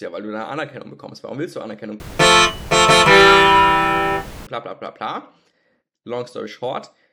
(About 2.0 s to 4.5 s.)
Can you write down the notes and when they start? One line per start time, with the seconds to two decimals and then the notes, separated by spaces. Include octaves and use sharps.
2.19 F3 A3
2.71 F3 A3
2.88 F3 A3
3.06 E3 G3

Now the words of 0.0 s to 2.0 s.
Ja, weil du eine Anerkennung bekommst. Warum willst du Anerkennung?